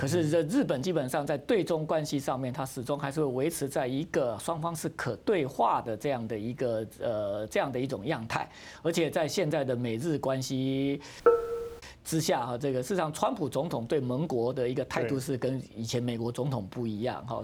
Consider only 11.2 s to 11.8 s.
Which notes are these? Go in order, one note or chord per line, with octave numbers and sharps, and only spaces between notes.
A#4